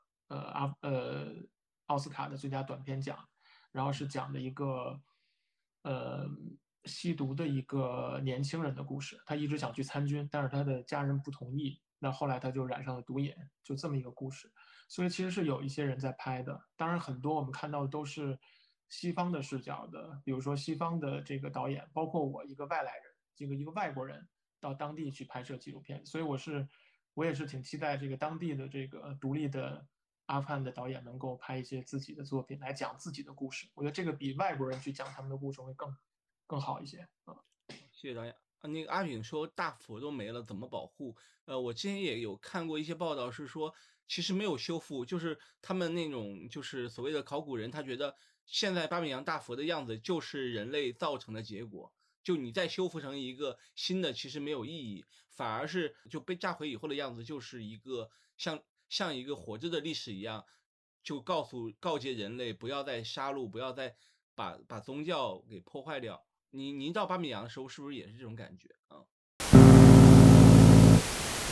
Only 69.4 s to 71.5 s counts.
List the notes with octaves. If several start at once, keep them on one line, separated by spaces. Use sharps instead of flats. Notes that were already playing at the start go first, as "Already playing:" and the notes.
A1 C3